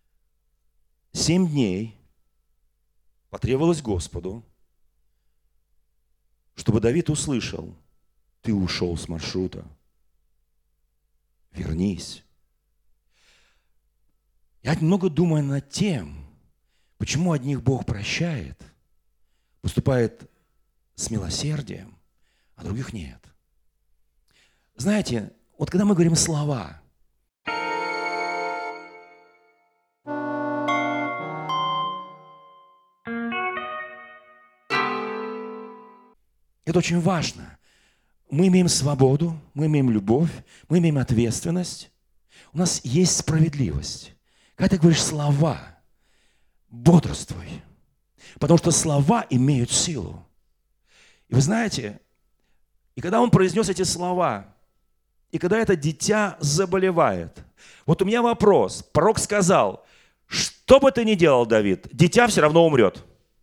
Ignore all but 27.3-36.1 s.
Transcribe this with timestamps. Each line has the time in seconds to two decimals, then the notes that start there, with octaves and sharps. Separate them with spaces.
27.47 F2 D#4 A4 A#4 F5 C#7
30.07 B2 D4
30.68 F5 C#6
31.19 D#3 F#3
31.49 C6
33.07 A#3
33.32 F#4
33.57 D#5
34.70 G#3 B3 G4 A4